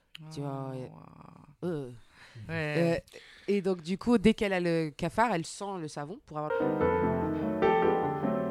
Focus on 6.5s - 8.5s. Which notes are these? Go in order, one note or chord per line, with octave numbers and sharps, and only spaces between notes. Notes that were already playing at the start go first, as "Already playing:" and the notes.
Already playing: A#4 C5
D3 G3 B3 D#4
F2 A4 B4
C3 F3 A3
D#3
F#3 A3
F3 G4 A4
G#3 B3 D4 F4 G4 A4
D3
F#3 A3 C4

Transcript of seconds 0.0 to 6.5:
Tu vois, ouais. Euh. Ouais. Euh, et donc, du coup, dès qu'elle a le cafard, elle sent le savon pour avoir